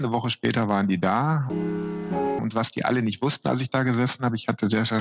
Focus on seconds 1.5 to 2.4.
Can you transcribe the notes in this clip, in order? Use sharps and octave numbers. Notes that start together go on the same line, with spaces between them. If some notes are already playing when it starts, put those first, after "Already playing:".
Already playing: G#2 F3 G#3 D#4
F#3 C#4 G#4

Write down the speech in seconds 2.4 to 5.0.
Und was die alle nicht wussten, als ich da gesessen habe, ich hatte sehr, sehr